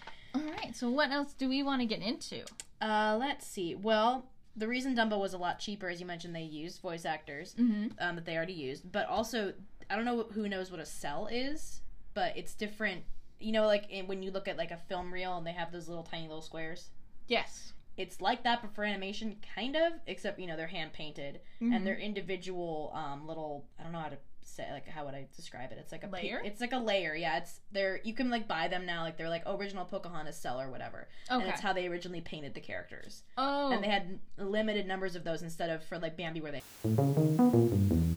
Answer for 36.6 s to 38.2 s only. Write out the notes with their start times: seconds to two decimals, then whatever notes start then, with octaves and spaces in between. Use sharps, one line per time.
36.84 A2
36.98 C#3
37.17 D#3
37.39 B3
37.53 A#2
37.72 G2
37.91 E2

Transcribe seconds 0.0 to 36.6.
All right. So what else do we want to get into? Uh, let's see. Well, the reason Dumbo was a lot cheaper, as you mentioned, they used voice actors Mm-hmm. um, that they already used, but also I don't know who knows what a cell is, but it's different. You know, like in, when you look at like a film reel and they have those little tiny little squares. Yes. It's like that, but for animation, kind of. Except you know they're hand painted and they're individual um, little. I don't know how to say like how would I describe it? It's like a Layer? it's like a layer. Yeah, it's they're you can like buy them now. Like they're like original Pocahontas cell or whatever. Okay. And it's how they originally painted the characters. Oh, And they had limited numbers of those instead of for like Bambi where they